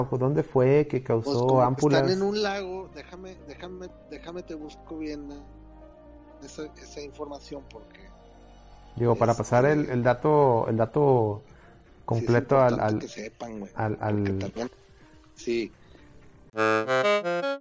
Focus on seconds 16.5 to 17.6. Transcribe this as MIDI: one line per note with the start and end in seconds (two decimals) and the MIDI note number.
16.55 16.79 45
16.86 17.02 48
17.03 17.17 56
17.24 17.41 53
17.42 17.52 61